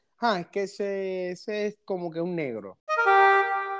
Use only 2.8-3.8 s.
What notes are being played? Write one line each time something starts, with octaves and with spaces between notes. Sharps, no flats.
D#5
A#4
G4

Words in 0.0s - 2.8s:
ah, es que ese, ese es como que un negro.